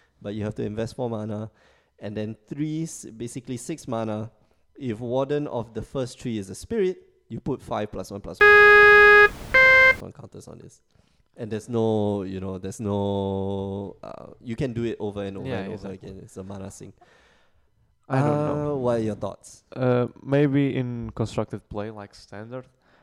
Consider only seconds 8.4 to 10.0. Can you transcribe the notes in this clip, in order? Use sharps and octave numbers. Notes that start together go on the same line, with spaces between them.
G#4
C5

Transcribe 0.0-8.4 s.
but you have to invest four mana. And then three, s- basically six mana. If warden of the first tree is a spirit, you put five plus one plus